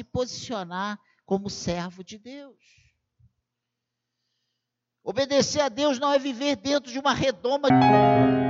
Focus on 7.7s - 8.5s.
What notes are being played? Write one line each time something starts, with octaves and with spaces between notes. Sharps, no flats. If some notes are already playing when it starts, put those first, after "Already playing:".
Already playing: C3 F#5
G#5
G#3 D#5
F5
C3
D#5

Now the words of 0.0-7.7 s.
posicionar como servo de Deus. Obedecer a Deus não é viver dentro de uma redoma